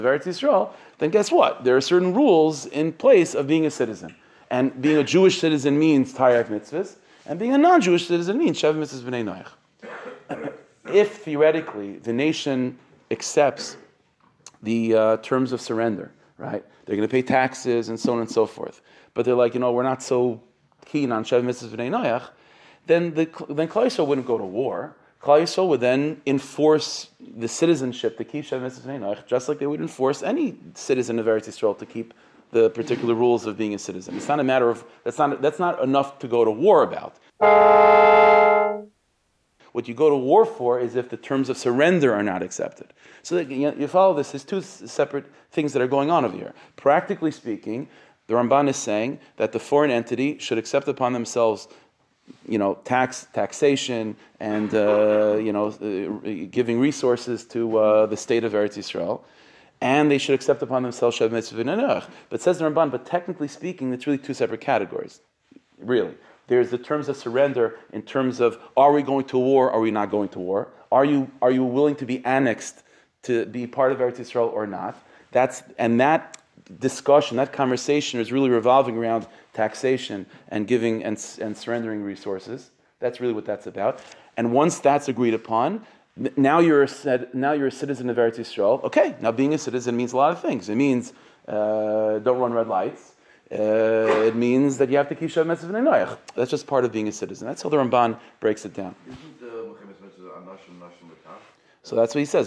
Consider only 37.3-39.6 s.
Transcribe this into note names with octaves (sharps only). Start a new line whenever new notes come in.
G#3 A4 F5